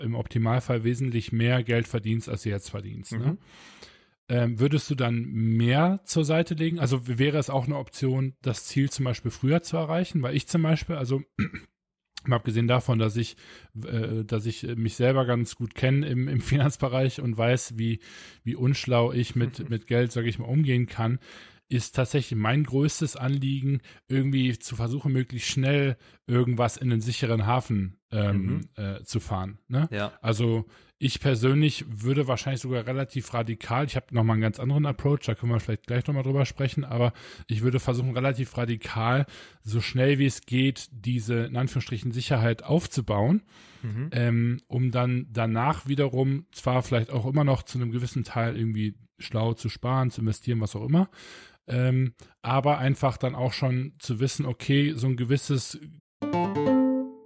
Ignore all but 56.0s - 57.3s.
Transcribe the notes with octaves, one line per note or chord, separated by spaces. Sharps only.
D4
F3
G3
D3
C4